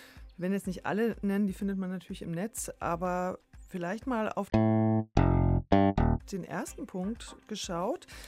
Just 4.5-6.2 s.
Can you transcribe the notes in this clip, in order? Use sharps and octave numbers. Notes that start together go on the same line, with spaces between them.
A2
F1
G2
D#1